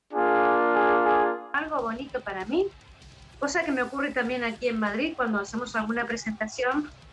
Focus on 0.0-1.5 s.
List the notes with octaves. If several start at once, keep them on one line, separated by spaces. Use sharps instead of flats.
A#3 D4 F4 G#4
G#4
G#4